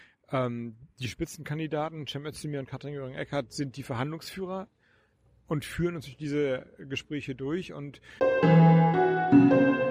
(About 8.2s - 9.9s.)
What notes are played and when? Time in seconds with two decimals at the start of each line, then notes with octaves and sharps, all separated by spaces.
8.21 C5
8.43 E3
8.94 F#4
9.32 C#3
9.51 C5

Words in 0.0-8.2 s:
ähm, die Spitzenkandidaten, Cem Özdemir und Katrin Göring-Eckardt, sind die Verhandlungsführer und führen uns durch diese Gespräche durch und